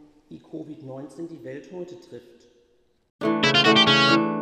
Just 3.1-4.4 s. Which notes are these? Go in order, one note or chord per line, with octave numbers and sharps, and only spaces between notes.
E3 A3 D4
C#3 E4
F4
E3 A3 D4 F#4
G4
C#3 C#4
E3 A3 D4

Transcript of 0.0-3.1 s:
wie Covid-19 die Welt heute trifft.